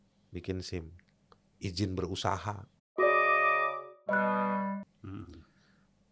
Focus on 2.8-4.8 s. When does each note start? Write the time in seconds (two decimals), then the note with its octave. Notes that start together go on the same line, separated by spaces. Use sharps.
2.98 C#3 F#4 D5 D#5 D6
4.09 B2 G3 D#5 F#6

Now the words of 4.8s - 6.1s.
Hmm.